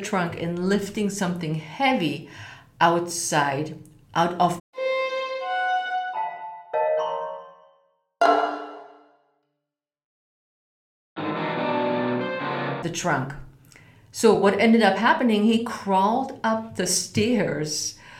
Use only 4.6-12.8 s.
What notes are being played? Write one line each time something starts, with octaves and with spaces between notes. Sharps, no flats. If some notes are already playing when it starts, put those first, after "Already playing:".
C5
F#5
F5 G5 A5 B5
A#4 C#5 D#5 F5 A5
C#5 G5 A#5 C6 C#6
D3 G#4 F5
G#2 D3 D#3
E3 F#3 D4 D#4
B2 F#3 D4 G4 D5 A5
C5
C#3 F3 A3 B3 D4 A#4